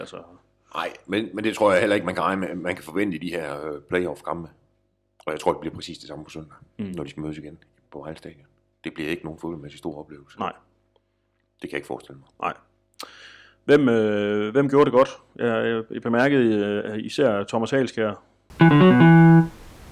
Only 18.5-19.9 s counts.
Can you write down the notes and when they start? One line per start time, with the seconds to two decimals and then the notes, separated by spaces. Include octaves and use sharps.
18.61 E3
18.71 D3
18.81 F#3
18.90 B2
19.00 E3